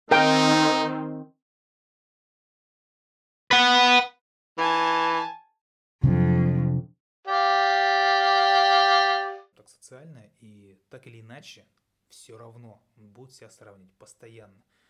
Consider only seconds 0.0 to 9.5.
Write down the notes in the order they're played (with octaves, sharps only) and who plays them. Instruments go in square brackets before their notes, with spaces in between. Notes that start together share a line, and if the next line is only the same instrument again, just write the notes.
[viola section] D#3 C4 [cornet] D#4 [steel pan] A#4 G5
[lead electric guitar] B4 F#5
[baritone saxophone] E3 [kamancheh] G#5 A5
[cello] F2 [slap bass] C3 F#3 D4
[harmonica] G4 D5 F5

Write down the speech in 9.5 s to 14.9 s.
так, социальное, и так или иначе, все равно он будет себя сравнивать постоянно.